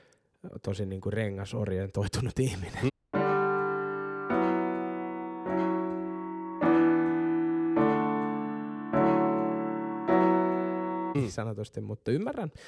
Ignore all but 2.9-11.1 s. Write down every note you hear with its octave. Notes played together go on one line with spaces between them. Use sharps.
D3 G3 D4
F#3 B3 E4
F#3 C#4 E4
E3 B3 D4
D3 A3 D4
D3 F#3 A3 C#4 E4
F#3 B3 E4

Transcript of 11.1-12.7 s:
niin sanotusti, mutta ymmärrän,